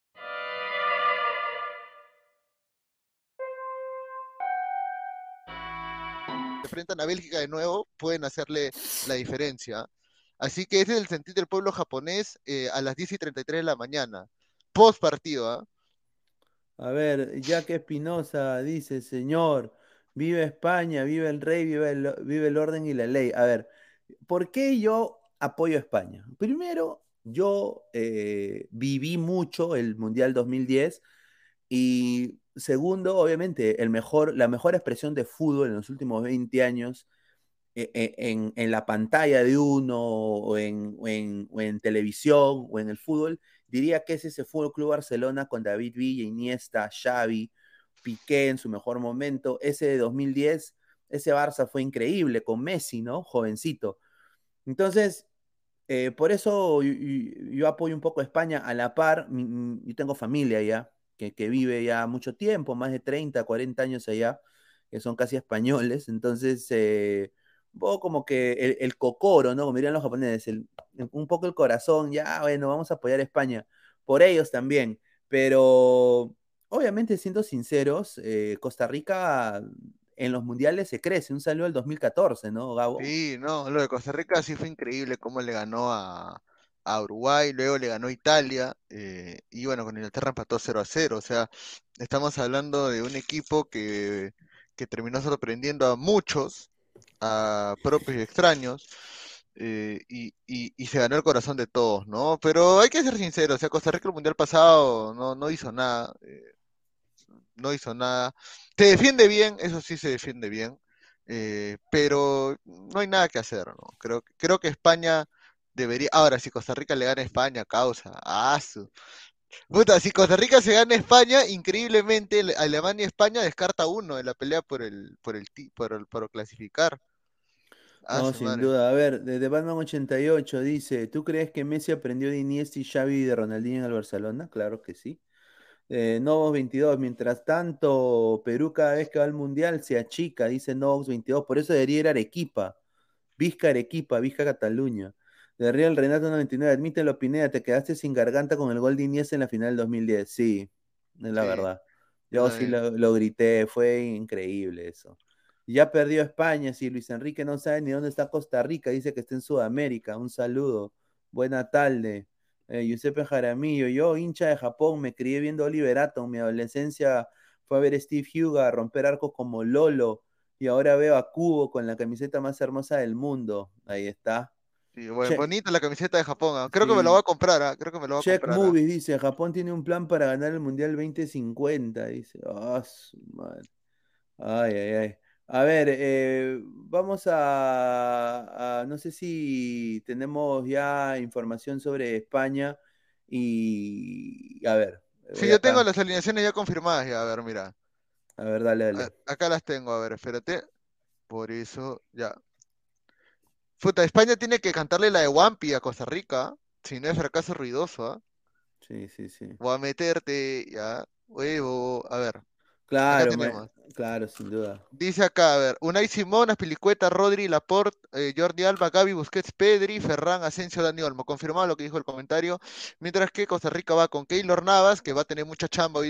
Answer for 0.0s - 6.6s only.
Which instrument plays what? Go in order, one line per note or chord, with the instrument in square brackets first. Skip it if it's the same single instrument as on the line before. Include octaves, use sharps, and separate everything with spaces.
[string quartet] B4 D5 D#5 F5
[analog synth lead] C5
[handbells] F#5 [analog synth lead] G5
[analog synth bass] A1 [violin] E4 F#4
[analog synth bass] C4 [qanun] B5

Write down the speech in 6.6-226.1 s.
enfrentan a Bélgica de nuevo pueden hacerle la diferencia. Así que ese es el sentir del pueblo japonés eh, a las 10 y 33 de la mañana, post partido, ¿ah? A ver, Jack Espinosa dice, señor, vive España, vive el rey, vive el, vive el orden y la ley. A ver, ¿por qué yo apoyo a España? Primero, yo eh, viví mucho el Mundial 2010 y segundo, obviamente, el mejor, la mejor expresión de fútbol en los últimos 20 años e- e- en, la pantalla de uno o en- o en televisión o en el fútbol, diría que es ese Fútbol Club Barcelona con David Villa, Iniesta, Xavi, Piqué en su mejor momento. Ese de 2010, ese Barça fue increíble con Messi, ¿no? Jovencito. Entonces, eh, por eso yo, yo- yo apoyo un poco a España a la par. yo tengo familia ya, que, vive ya mucho tiempo, más de 30, 40 años allá, que son casi españoles. Entonces, eh, un poco como que el, el cocoro, ¿no? Como dirían los japoneses, un poco el corazón, ya, bueno, vamos a apoyar a España. Por ellos también. Pero, obviamente, siendo sinceros, eh, Costa Rica en los mundiales se crece. Un saludo al 2014, ¿no, Gabo? Sí, no, lo de Costa Rica sí fue increíble cómo le ganó a, a Uruguay, luego le ganó Italia, eh, y bueno, con Inglaterra empató 0 a 0. O sea, estamos hablando de un equipo que, que terminó sorprendiendo a muchos, a propios y extraños, eh, y, y- se ganó el corazón de todos, ¿no? Pero hay que ser sinceros, o sea, Costa Rica el mundial pasado no, no hizo nada, eh, no hizo nada. Se defiende bien, eso sí se defiende bien, eh, pero no hay nada que hacer, ¿no? Creo, creo que España debería. Ahora, si Costa Rica le gana a España, causa. ¡Ah, su! Puta, si Costa Rica se gana a España, increíblemente le- Alemania y España descarta uno en la pelea por el, por el, por el- por clasificar. Ah, No, sin madre. duda. A ver, desde Batman 88 dice, ¿tú crees que Messi aprendió de Iniesta y Xavi y de Ronaldinho en el Barcelona? Claro que sí. Eh, Novos 22, mientras tanto, Perú cada vez que va al Mundial se achica, dice Novos 22, por eso debería ir a Arequipa, Vizca Arequipa, Vizca Cataluña. De Real Renato 99, admítelo Pineda, te quedaste sin garganta con el gol de Iniesta en la final del 2010. Sí, es la Sí, verdad. yo sí lo grité, fue increíble eso. Ya perdió España, sí, Luis Enrique no sabe ni dónde está Costa Rica, dice que está en Sudamérica. Un saludo. Buena tarde. Eh, Giuseppe Jaramillo, yo, hincha de Japón, me crié viendo Oliver Atom. Mi adolescencia fue a ver Steve Huga romper arcos como Lolo. Y ahora veo a Kubo con la camiseta más hermosa del mundo. Ahí está. Sí, bueno, bonita la camiseta de Japón. ah. Creo que me la voy a comprar, ah, Creo que me la voy a Check comprar. ah. Movies dice, Japón tiene un plan para ganar el Mundial 2050. Dice, ah, su madre. Ay, ay, ay. A ver, eh, vamos a, a- no sé si tenemos ya información sobre España y, a ver, Sí, yo acá. tengo las alineaciones ya confirmadas. Ya, a ver, mira. A ver, dale, dale. A- acá las tengo, a ver, espérate. Por eso, ya. Puta, España tiene que cantarle la de Wampi a Costa Rica. Si no es fracaso ruidoso, ¿ah? Sí, sí, sí. Voy a meterte, ya. Huevo, a ver. Claro, claro, sin duda. Dice acá, a ver, Unai Simón, Aspilicueta, Rodri, Laporte, eh, Jordi Alba, Gaby, Busquets, Pedri, Ferran, Asensio, Dani Olmo. Confirmado lo que dijo el comentario. Mientras que Costa Rica va con Keylor Navas, que va a tener mucha chamba hoy